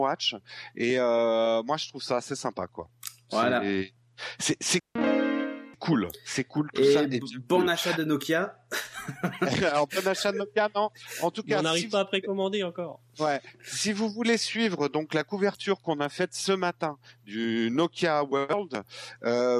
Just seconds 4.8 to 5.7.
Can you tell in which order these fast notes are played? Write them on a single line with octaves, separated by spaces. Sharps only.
A#3 D#4 C#4 C5 D#5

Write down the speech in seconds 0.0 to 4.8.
Watch. Et euh, moi, je trouve ça assez sympa, quoi. Voilà. C'est-